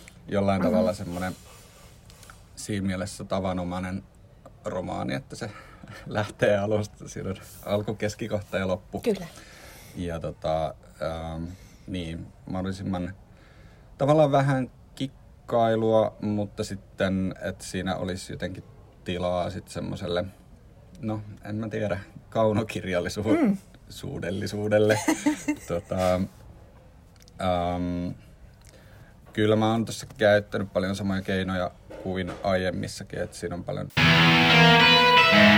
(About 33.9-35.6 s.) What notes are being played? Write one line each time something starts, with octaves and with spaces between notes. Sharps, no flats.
E2
A#3
B4
E5
G#2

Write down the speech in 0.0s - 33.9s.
Jollain mm-hmm. tavalla semmoinen siinä mielessä tavanomainen romaani, että se lähtee alusta, siinä on alku, keskikohta ja loppu. Kyllä. Ja tota, ähm, niin, mahdollisimman tavallaan vähän kikkailua, mutta sitten, että siinä olisi jotenkin tilaa sitten semmoiselle, no en mä tiedä, kaunokirjallisuudellisuudelle. Mm. tota, um, kyllä mä oon tuossa käyttänyt paljon samoja keinoja kuin aiemmissakin, että siinä on paljon